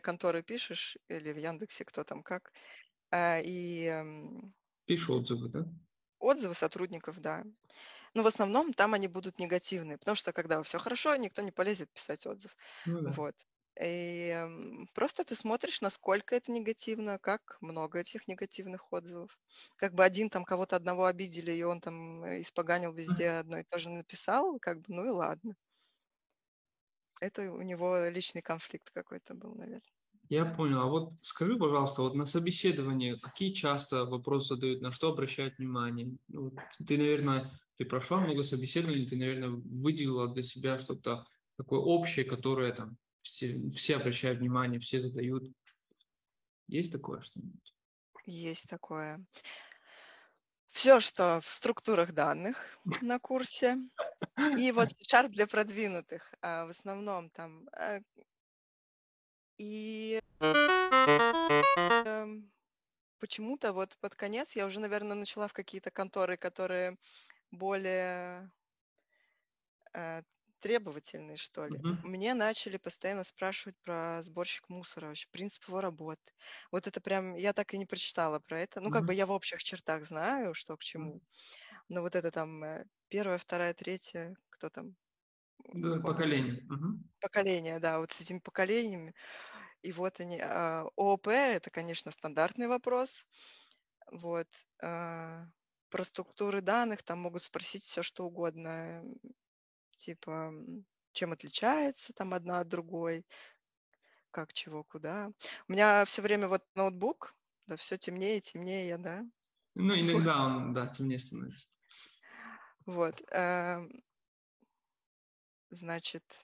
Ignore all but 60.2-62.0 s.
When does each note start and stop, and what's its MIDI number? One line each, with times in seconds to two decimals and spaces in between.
60.42 60.50 51
60.54 60.67 62
60.68 60.85 66
60.92 61.05 60
61.07 61.14 50
61.19 61.32 58
61.33 61.45 64
61.49 61.59 50
61.63 61.73 73
61.76 61.86 53
61.90 61.99 58